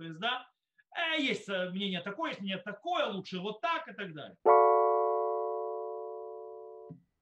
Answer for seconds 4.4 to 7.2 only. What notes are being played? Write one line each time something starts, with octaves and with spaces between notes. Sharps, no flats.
F#4 A4 D5 F5 B5 C#6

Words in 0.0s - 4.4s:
То есть, да, э, есть мнение такое, есть мнение такое, лучше вот так и так далее.